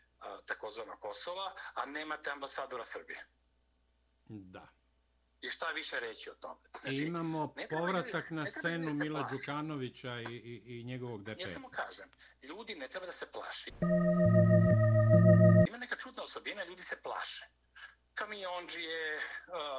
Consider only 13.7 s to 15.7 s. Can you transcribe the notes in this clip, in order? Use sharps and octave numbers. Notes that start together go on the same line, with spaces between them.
F3 D#5
A2
A2
F3